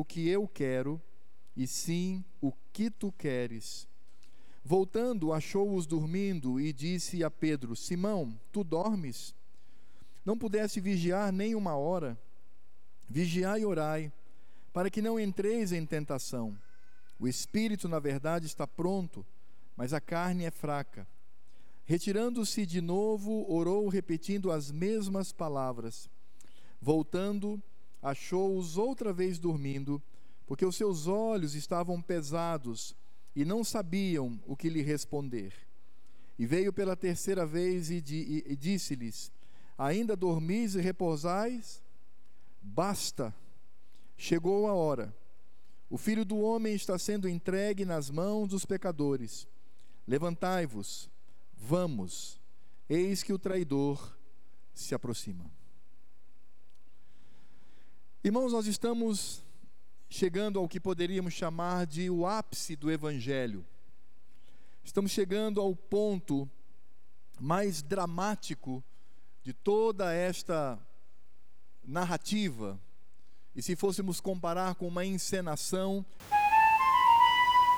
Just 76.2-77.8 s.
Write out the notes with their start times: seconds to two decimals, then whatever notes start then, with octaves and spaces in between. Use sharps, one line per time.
76.32 G#5
76.51 A5
76.79 C6
76.93 B5
77.06 A#5
77.19 B5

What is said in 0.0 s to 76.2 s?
que eu quero, e sim o que tu queres. Voltando, achou-os dormindo e disse a Pedro: Simão, tu dormes? Não pudeste vigiar nem uma hora? Vigiai e orai, para que não entreis em tentação. O espírito, na verdade, está pronto, mas a carne é fraca. Retirando-se de novo, orou repetindo as mesmas palavras. Voltando, achou-os outra vez dormindo, porque os seus olhos estavam pesados e não sabiam o que lhe responder. E veio pela terceira vez e, e disse-lhes: Ainda dormis e repousais? Basta, chegou a hora. O filho do homem está sendo entregue nas mãos dos pecadores. Levantai-vos, vamos, eis que o traidor se aproxima. Irmãos, nós estamos chegando ao que poderíamos chamar de o ápice do Evangelho. Estamos chegando ao ponto mais dramático de toda esta narrativa. E se fôssemos comparar com uma encenação,